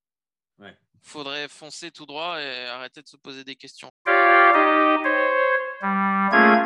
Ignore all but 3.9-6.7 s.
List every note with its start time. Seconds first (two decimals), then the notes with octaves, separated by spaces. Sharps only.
4.06 F4 G4 C#5 D5 F5 G5
4.54 D#4 G4 D#5
5.04 C5 C#5
5.82 G3
6.32 A3 A#3 C#4 F4 G#4 G#6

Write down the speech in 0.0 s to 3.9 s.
il euh, faudrait foncer tout droit et arrêter de se poser des questions.